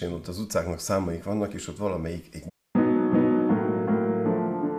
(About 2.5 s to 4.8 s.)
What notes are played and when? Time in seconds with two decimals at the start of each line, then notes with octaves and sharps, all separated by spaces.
2.75 B2 F#3 B3 D#4
3.12 B2 F#3 B3 D#4
3.49 A2 F#3 A#3
3.87 A2 F#3 A#3
4.25 D3 F3 A3
4.63 D3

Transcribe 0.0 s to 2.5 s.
én ott az utcáknak számaik vannak, és ott valamelyik egy